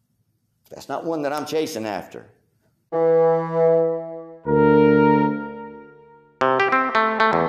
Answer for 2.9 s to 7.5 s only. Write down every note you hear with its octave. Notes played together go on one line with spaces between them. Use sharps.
E3
D2 D3 A#4
C3
G4
C4
A3
A3
E2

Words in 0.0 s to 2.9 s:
That's not one that I'm chasing after.